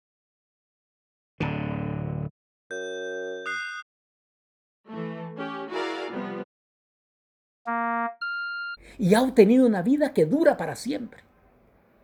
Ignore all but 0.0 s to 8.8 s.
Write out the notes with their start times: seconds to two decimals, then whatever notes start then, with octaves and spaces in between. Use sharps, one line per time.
1.40 D1 D3
2.71 F#2 G6
3.46 D#6 F#6 C7
4.88 E3 A3
5.37 C#4 G4
5.70 E4 F#4 G#4 A#4 D5 F5
6.11 C3 F3 G3 B3
7.67 A#3
8.21 F6